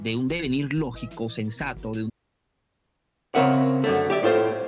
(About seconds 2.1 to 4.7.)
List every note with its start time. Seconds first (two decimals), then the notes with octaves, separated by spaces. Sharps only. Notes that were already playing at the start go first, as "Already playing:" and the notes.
3.35 C#3 C4 A#4 E5 F#5
3.84 F#2 D3 A3
4.10 G4 D5 E5
4.23 A2 F4 A4 C5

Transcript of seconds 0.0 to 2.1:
de un devenir lógico, sensato, de un